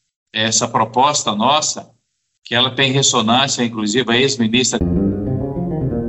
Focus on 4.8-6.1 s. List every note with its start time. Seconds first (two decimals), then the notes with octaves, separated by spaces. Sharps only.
4.81 F2
4.96 G2
5.12 G#2
5.27 C3
5.41 C#3
5.56 F3
5.71 D#3
5.81 C3
5.91 A#2